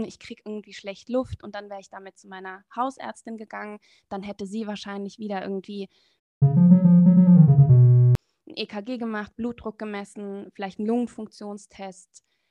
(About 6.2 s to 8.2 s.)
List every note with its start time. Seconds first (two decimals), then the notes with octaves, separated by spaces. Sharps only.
6.42 C#3
6.56 F3
6.71 F#3
6.84 F3
7.06 F#3
7.16 F#3
7.27 F3
7.37 D#3
7.48 C#3
7.58 C#3
7.69 B2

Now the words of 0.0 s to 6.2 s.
ich kriege irgendwie schlecht Luft und dann wäre ich damit zu meiner Hausärztin gegangen, dann hätte sie wahrscheinlich wieder irgendwie